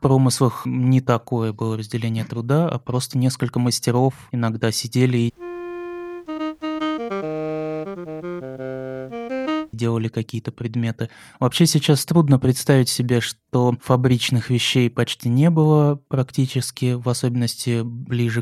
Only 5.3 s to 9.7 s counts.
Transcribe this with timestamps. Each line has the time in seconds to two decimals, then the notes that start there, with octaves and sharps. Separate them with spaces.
5.39 F4
6.28 D#4
6.39 D#4
6.63 D#4
6.80 D#4
6.98 A#3
7.10 G3
7.22 D#3
7.86 G3
7.96 F3
8.05 D#3
8.22 F3
8.41 C3
8.58 C3
9.11 A#3
9.29 C4
9.47 D#4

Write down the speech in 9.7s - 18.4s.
делали какие-то предметы. Вообще сейчас трудно представить себе, что фабричных вещей почти не было практически, в особенности ближе